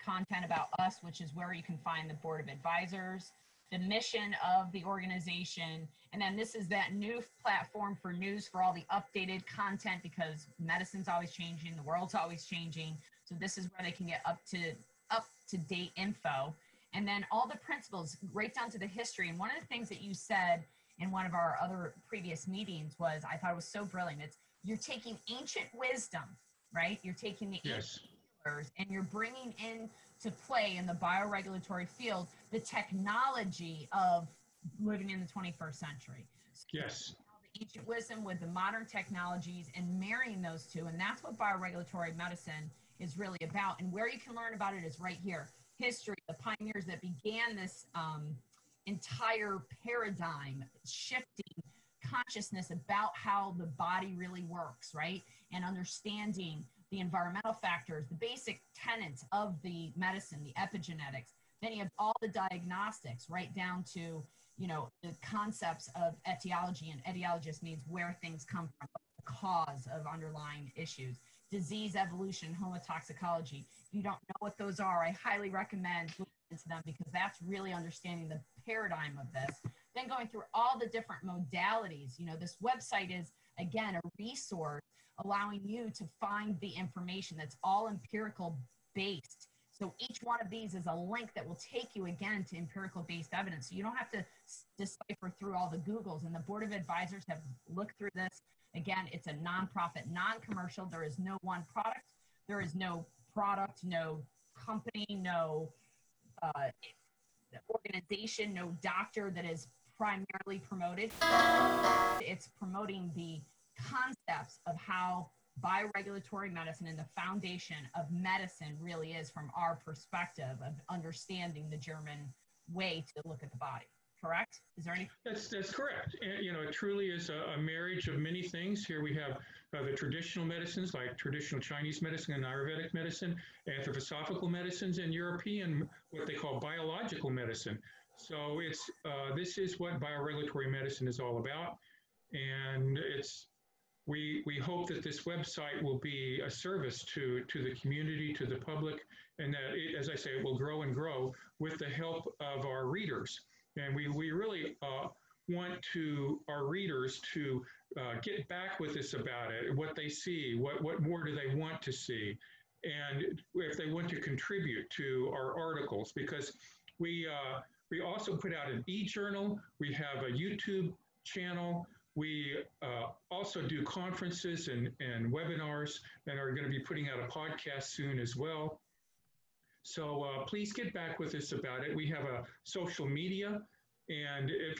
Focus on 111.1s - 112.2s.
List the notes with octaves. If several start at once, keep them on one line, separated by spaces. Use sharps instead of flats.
E4 G#4
A#2 F#3 A#3
C#4 E4
B1
A#2 F#3 A#3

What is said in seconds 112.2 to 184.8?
It's promoting the concepts of how bioregulatory medicine and the foundation of medicine really is from our perspective of understanding the German way to look at the body. Correct? Is there any? That's that's correct. And, you know, it truly is a, a, marriage of many things. Here we have uh, the traditional medicines like traditional Chinese medicine and Ayurvedic medicine, anthroposophical medicines, and European what they call biological medicine. So it's uh, this is what bioregulatory medicine is all about, and it's we we hope that this website will be a service to to the community, to the public, and that it, as I say, it will grow and grow with the help of our readers. And we we really uh, want to our readers to uh, get back with us about it, what they see, what what more do they want to see, and if they want to contribute to our articles, because we uh, we also put out an e-journal. We have a YouTube channel. We uh, also do conferences and, and webinars and are going to be putting out a podcast soon as well. So uh, please get back with us about it. We have a social media And if